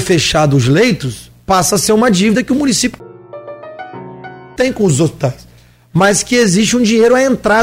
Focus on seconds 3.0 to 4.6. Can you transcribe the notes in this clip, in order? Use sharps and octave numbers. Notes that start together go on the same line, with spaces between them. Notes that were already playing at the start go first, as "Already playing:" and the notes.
Already playing: C2 A#2 F#3 A4 A#4
D5
D5
D#5
F#5
D2 C3 F#3
F#5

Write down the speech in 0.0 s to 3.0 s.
fechado os leitos, passa a ser uma dívida que o município